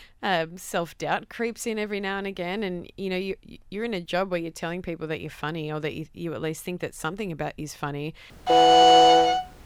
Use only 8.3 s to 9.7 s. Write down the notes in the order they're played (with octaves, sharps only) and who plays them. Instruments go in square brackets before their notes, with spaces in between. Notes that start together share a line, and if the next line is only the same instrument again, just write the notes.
[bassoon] E3 [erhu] F#5